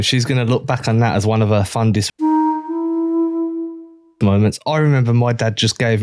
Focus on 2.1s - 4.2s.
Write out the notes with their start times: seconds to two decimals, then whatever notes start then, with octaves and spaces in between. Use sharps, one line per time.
2.20 D#4
2.67 E4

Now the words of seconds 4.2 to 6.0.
moments. I remember my dad just gave